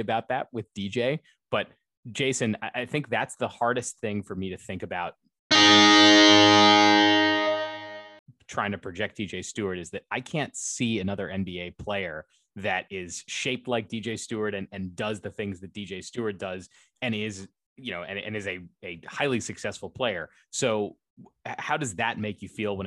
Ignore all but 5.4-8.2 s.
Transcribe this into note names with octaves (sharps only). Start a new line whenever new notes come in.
D#4 G#4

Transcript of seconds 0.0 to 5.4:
about that with DJ. But Jason, I think that's the hardest thing for me to think about